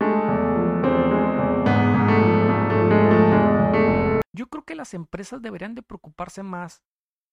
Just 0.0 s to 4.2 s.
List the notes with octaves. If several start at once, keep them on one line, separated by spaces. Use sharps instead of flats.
G#3 A3
E2
F3
E2 C4
G#3
E2
G#2 B3
G#2
A3
F3
G#2 A3
A3
F3
G#3
F3
A3
E2 G#3
E2
A3
F1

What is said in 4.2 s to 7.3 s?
Yo creo que las empresas deberían de preocuparse más